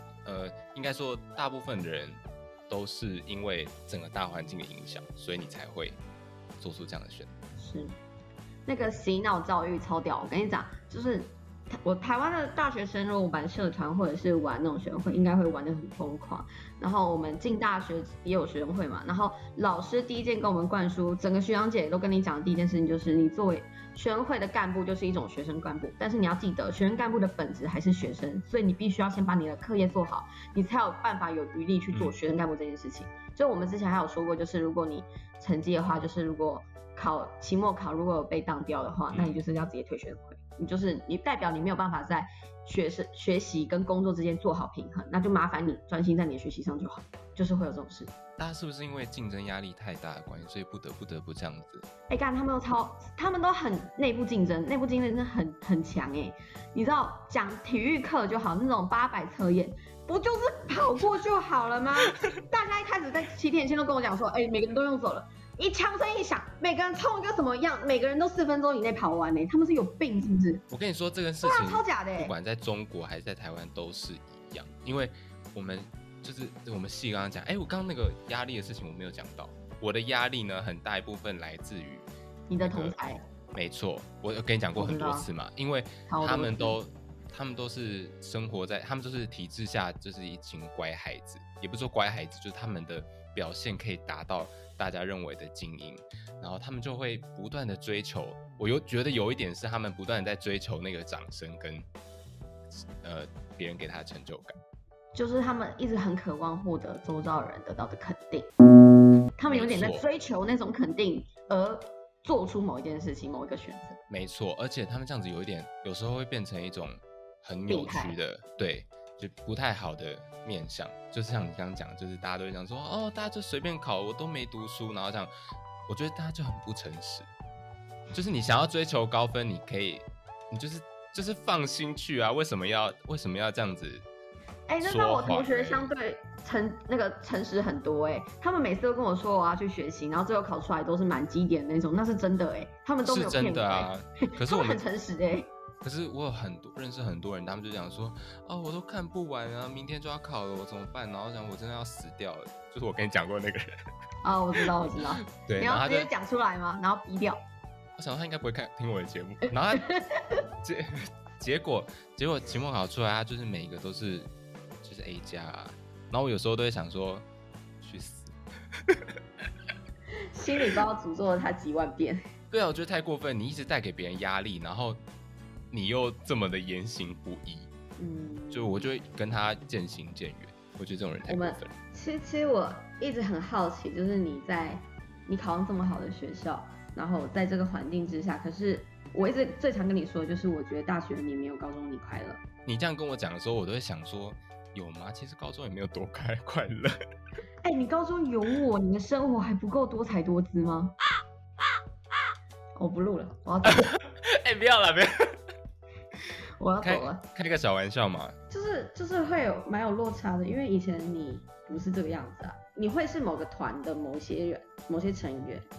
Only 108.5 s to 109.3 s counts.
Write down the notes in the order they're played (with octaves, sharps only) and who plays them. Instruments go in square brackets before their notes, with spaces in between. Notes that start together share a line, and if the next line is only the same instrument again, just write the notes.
[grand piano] B2